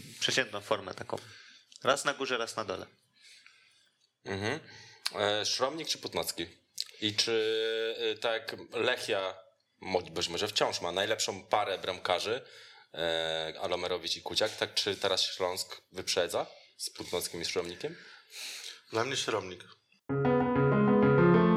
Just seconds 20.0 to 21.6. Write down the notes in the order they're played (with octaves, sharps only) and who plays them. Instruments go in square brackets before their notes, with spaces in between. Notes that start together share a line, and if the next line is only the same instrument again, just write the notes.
[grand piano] C#3
B3
B3
C#3
G#3
B3
C#3
F3
A3